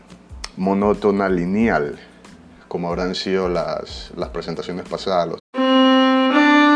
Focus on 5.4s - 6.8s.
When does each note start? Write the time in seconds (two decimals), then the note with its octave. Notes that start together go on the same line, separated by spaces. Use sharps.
5.56 C4
6.33 D4